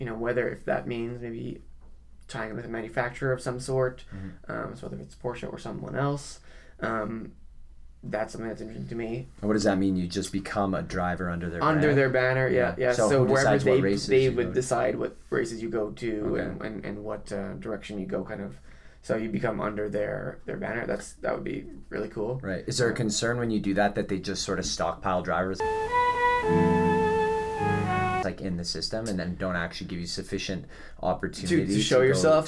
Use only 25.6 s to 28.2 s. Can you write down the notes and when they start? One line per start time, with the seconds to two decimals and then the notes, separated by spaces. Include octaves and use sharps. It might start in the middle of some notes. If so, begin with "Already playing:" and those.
Already playing: A4 A5
25.88 B4 B5
26.16 B4 B5
26.45 F#2 E3 B3 E4 A4 A5
27.58 G#2 D#3 F#3 G#4 G#5
27.86 F#4 F#5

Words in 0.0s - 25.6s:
You know whether if that means maybe tying in with a manufacturer of some sort, Mm-hmm. um, so whether it's Porsche or someone else. Um, that's something that's interesting to me. And what does that mean? You just become a driver under their under brand? their banner. Yeah, Yeah. yeah. So So, wherever they they would decide what races you go to Okay. and, and, and what uh, direction you go, kind of. So you become under their their banner. That's that would be really cool. Right. Is there a concern when you do that that they just sort of stockpile drivers